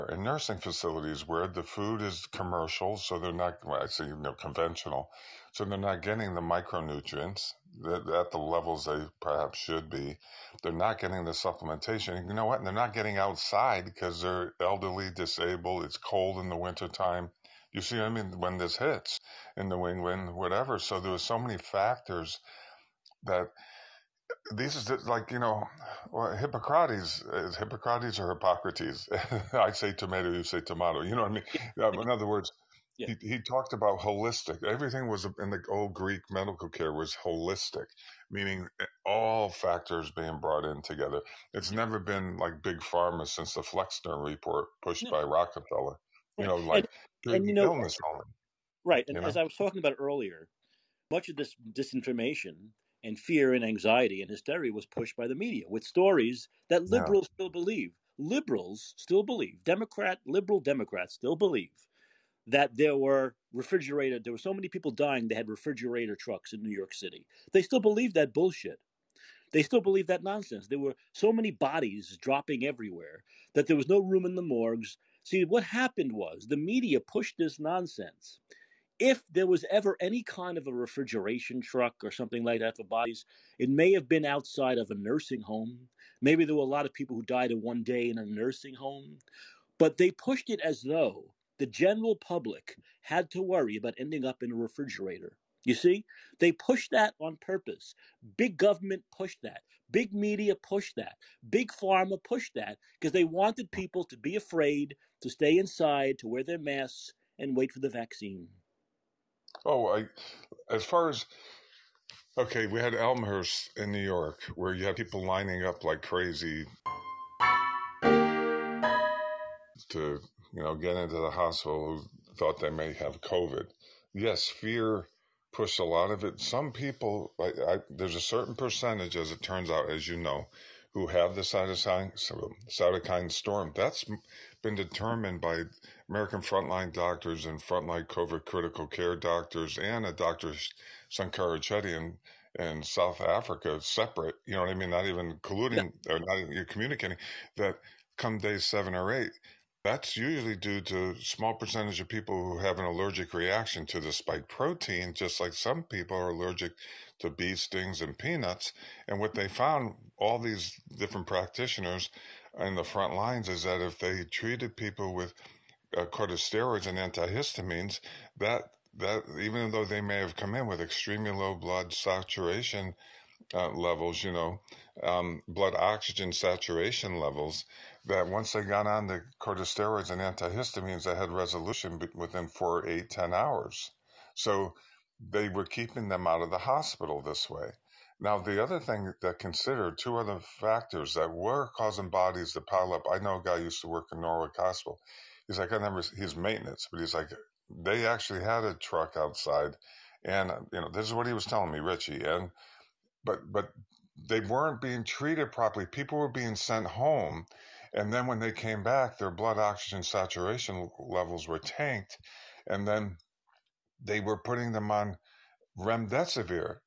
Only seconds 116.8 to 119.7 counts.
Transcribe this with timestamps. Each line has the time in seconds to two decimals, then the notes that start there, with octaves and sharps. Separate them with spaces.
116.86 C6
117.40 B5 C#6 E6 A6 C#7
118.02 D#3 A#3 G4
118.83 D#5 B5 G#6